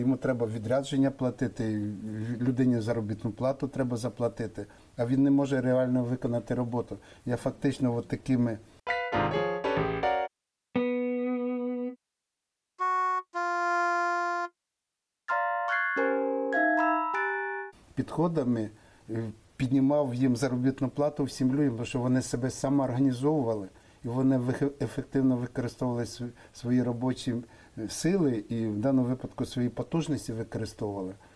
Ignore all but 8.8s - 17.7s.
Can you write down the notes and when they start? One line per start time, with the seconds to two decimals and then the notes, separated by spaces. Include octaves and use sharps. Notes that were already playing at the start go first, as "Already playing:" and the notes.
8.87 B4 F5 B6
9.12 G#1 G#2 C3 D4 F4 A4
9.31 F3 G#4 C#5
9.64 C#4 D4 G4 A4 B4 C#5
9.77 A1 G4 G#4
10.03 F#4 A#4 C#5 D5 F5 F#5
10.76 B3
12.80 F#4
13.34 F4
15.28 D5 F5 A#5 C6 F6 A6
15.68 C#6 F6 F#6 G#6 A6 C7
15.96 C#4 G4 A#4 C5 G#5
16.53 D#4 E5 F5 G#6
16.77 A#5 B5 E6
17.14 G4 G#5 A#5 F#6 A6 D7